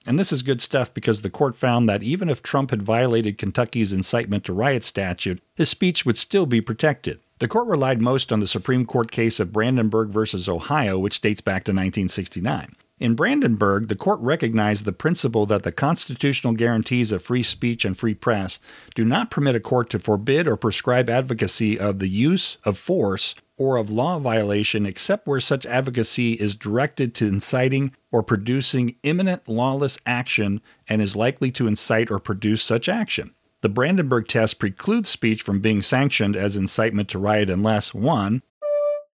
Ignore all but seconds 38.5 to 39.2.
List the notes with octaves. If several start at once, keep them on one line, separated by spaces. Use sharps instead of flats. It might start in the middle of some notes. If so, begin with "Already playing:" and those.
D5